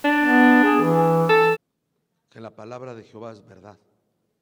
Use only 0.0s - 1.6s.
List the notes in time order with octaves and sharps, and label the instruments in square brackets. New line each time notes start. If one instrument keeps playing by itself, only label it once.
[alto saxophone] D4
[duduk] B3
G#4
E3
[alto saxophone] A4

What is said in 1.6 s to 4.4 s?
que la palabra de Jehová es verdad.